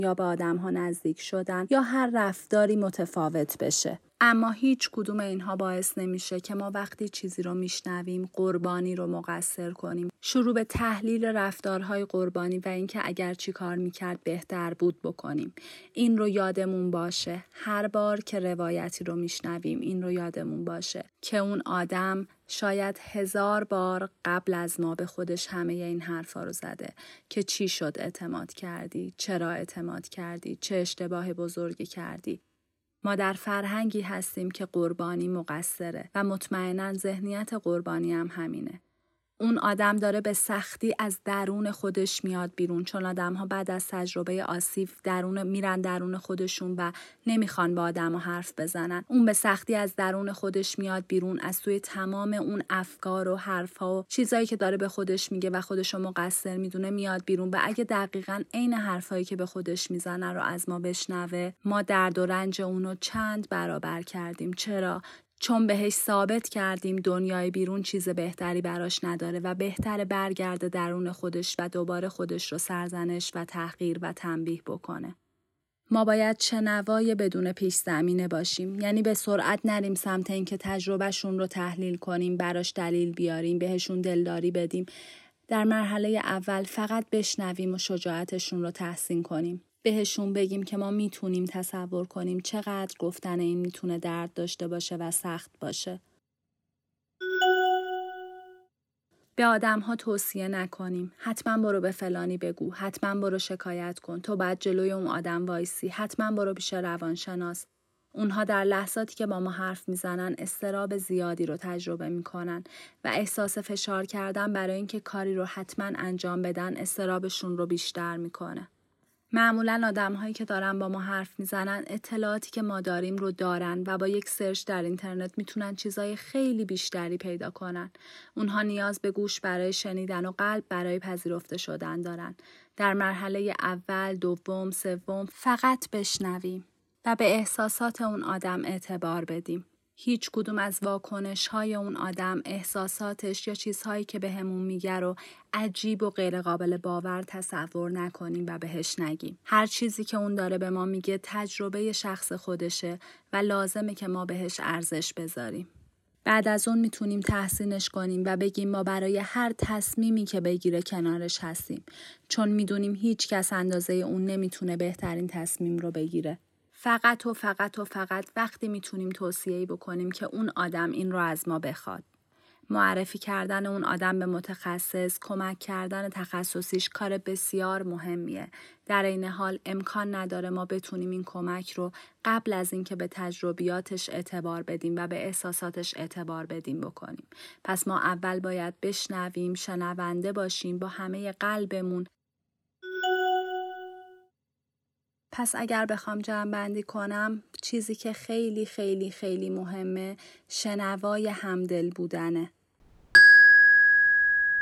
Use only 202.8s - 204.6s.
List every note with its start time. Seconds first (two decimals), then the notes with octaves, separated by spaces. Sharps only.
203.15 G#6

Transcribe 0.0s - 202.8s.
یا به آدمها نزدیک شدن یا هر رفتاری متفاوت بشه. اما هیچ کدوم اینها باعث نمیشه که ما وقتی چیزی رو میشنویم قربانی رو مقصر کنیم. شروع به تحلیل رفتارهای قربانی و اینکه اگر چی کار می‌کرد بهتر بود بکنیم. این رو یادمون باشه. هر بار که روایتی رو میشنویم این رو یادمون باشه که اون آدم شاید هزار بار قبل از ما به خودش همه این حرفا رو زده که چی شد اعتماد کردی چرا اعتماد کردی چه اشتباه بزرگی کردی. ما در فرهنگی هستیم که قربانی مقصره و مطمئنا ذهنیت قربانی هم همینه. اون آدم داره به سختی از درون خودش میاد بیرون. چون آدم ها بعد از تجربه آسیب درون میرن درون خودشون و نمی‌خوان با آدم ها حرف بزنن. اون به سختی از درون خودش میاد بیرون از توی تمام اون افکار و حرفها و چیزایی که داره به خودش میگه و خودش رو مقصر می‌دونه میاد بیرون. و اگه دقیقا عین حرفایی که به خودش می‌زنه رو از ما بشنوه ما درد و رنج اونو چند برابر کردیم. چرا؟ چون بهش ثابت کردیم دنیای بیرون چیز بهتری براش نداره و بهتر برگرده درون خودش و دوباره خودش رو سرزنش و تحقیر و تنبیه بکنه. ما باید شنوای بدون پیش زمینه باشیم. یعنی به سرعت نریم سمت اینکه تجربهشون رو تحلیل کنیم براش دلیل بیاریم بهشون دلداری بدیم. در مرحله اول فقط بشنویم و شجاعتشون رو تحسین کنیم. بهشون بگیم که ما می‌تونیم تصور کنیم چقدر گفتن این می‌تونه درد داشته باشه و سخت باشه به آدم ها توصیه نکنیم. حتما برو به فلانی بگو. حتما برو شکایت کن. تو بعد جلوی اون آدم وایسی. حتما برو پیش روانشناس. اونها در لحظاتی که با ما حرف می‌زنن استراب زیادی رو تجربه می‌کنن و احساس فشار کردن برای اینکه کاری رو حتما انجام بدن استرابشون رو بیشتر می‌کنه. معمولا آدم هایی که دارن با ما حرف می‌زنن اطلاعاتی که ما داریم رو دارن و با یک سرچ در اینترنت می‌تونن چیزای خیلی بیشتری پیدا کنن. اونها نیاز به گوش برای شنیدن و قلب برای پذیرفته شدن دارن. در مرحله اول، دوم، سوم فقط بشنویم و به احساسات اون آدم اعتبار بدیم. هیچ کدوم از واکنش های اون آدم احساساتش یا چیزهایی که به همون میگه رو عجیب و غیر قابل باور تصور نکنیم و بهش نگیم. هر چیزی که اون داره به ما میگه تجربه شخص خودشه و لازمه که ما بهش ارزش بذاریم. بعد از اون می‌تونیم تحسینش کنیم و بگیم ما برای هر تصمیمی که بگیره کنارش هستیم چون می‌دونیم هیچ کس اندازه اون نمی‌تونه بهترین تصمیم رو بگیره. فقط و فقط و فقط وقتی می‌تونیم توصیه‌ای بکنیم که اون آدم این رو از ما بخواد. معرفی کردن اون آدم به متخصص، کمک کردن تخصصیش کار بسیار مهمیه. در این حال امکان نداره ما بتونیم این کمک رو قبل از اینکه به تجربیاتش اعتبار بدیم و به احساساتش اعتبار بدیم بکنیم. پس ما اول باید بشنویم، شنونده باشیم با همه قلبمون پس اگر بخوام جمع بندی کنم چیزی که خیلی خیلی خیلی مهمه شنوای همدل بودنه.